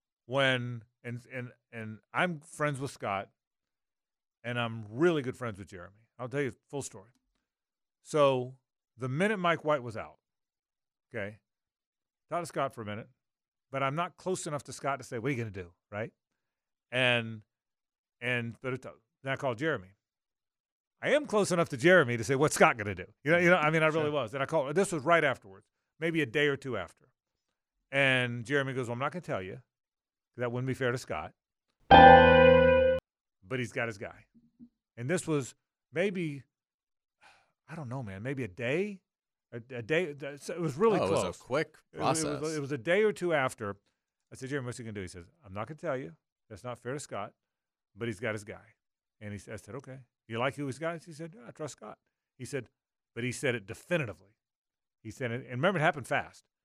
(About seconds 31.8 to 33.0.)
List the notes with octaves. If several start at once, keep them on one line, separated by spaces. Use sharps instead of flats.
E2 B4 C5 G5 A5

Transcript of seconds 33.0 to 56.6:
but he's got his guy." And this was maybe, I don't know, man, maybe a day, a, a day. It was really oh, close. It was a quick It was- process. It was, it was a day or two after. I said, Jeremy, what's he going to do? He says, I'm not going to tell you. That's not fair to Scott, but he's got his guy. And he said, I said, okay. You like who his guy is? He said, yeah, I trust Scott. He said, but he said it definitively. He said it, and remember, it happened fast.